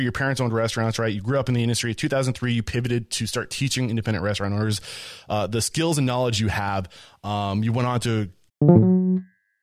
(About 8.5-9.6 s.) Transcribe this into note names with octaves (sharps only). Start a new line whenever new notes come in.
D3
F3
A2
F#3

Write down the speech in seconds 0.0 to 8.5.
Your parents owned restaurants, right? You grew up in the industry. 2003, you pivoted to start teaching independent restaurant owners uh, the skills and knowledge you have. Um, you went on to